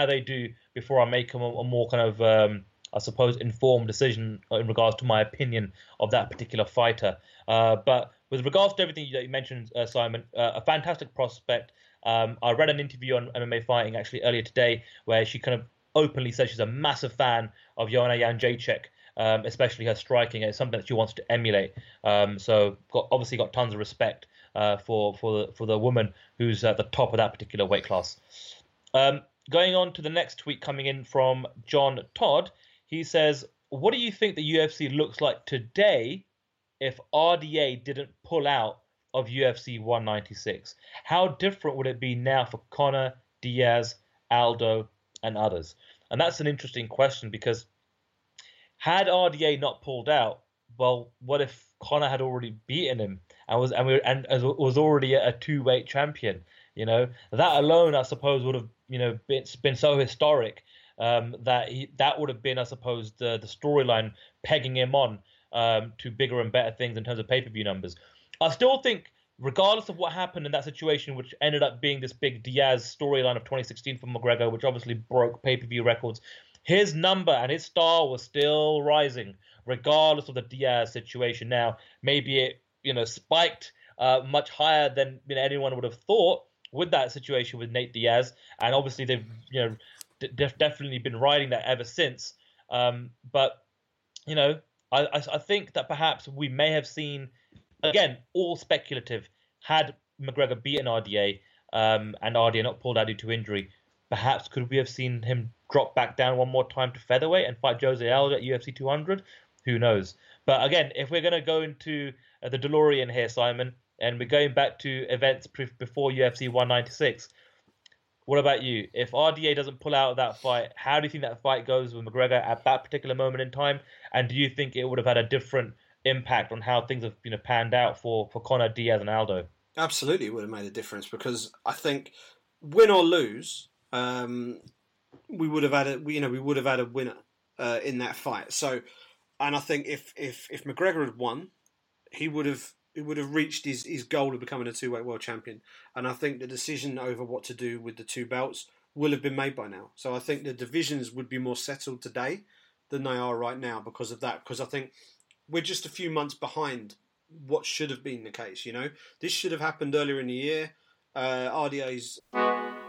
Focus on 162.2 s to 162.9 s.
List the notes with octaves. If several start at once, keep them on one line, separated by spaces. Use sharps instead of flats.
G#3 B3 F#4